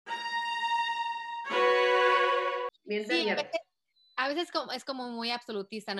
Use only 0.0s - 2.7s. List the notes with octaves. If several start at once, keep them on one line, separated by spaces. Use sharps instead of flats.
A#5
F#4 B4 C#5